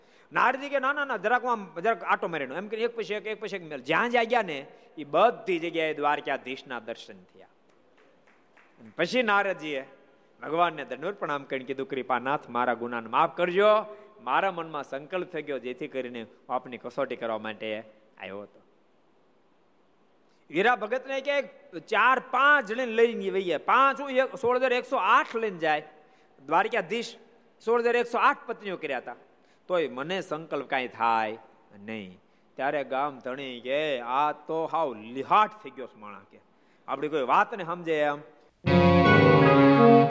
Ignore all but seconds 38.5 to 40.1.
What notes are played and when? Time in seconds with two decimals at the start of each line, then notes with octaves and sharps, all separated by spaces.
38.67 F#2 C#3 F3
39.04 D#2 G#2 B4 C#6
39.40 C#4 G#4
39.78 A#3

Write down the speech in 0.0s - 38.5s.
નારદી કે ના ના ના, જરાક આમ, જરાક આટો મારીનો. એમ કે, એક પછી એક એક પછી એક. મેળ જ્યાં જ્યાં ગયા ને એ બધી જગ્યાએ દ્વારકાધીશના દર્શન થયા. પછી નારદજીએ ભગવાનને દંડોર પ્રણામ કરીને કીધું, કૃપાનાથ, મારા ગુનાને માફ કરજો. મારા મનમાં સંકલ્પ થઈ ગયો, જેથી કરીને આપની કસોટી કરવા માટે આવ્યો હતો. વીરા ભગતને કે ચાર પાંચ જણે લઈને વહી ગયા પાંચ સોળ હજાર એકસો આઠ લઈને જાય. દ્વારકાધીશ સોળ હજાર એકસો આઠ પત્નીઓ કર્યા હતા. તોય મને સંકલ્પ કાંઈ થાય નહીં. ત્યારે ગામ ધણી કે, આ તો હાવ લિહાટ થઈ ગયો માણા કે. આપણી કોઈ વાતને સમજે એમ